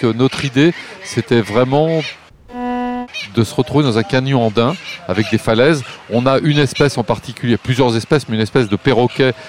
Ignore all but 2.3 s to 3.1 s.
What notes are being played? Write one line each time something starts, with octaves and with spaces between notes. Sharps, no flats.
B3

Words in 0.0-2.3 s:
que notre idée, c'était vraiment